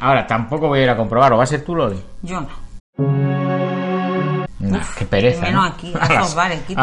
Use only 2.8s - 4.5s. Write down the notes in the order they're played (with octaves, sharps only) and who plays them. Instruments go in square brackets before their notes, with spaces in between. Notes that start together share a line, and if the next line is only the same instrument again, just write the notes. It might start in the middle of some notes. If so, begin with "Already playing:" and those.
[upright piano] C#3 [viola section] F#3 C#4 F#4 C#5
[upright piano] D3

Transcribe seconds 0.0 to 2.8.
Ahora, tampoco voy a ir a comprobarlo. ¿Va a ser tú, Loli? Yo no.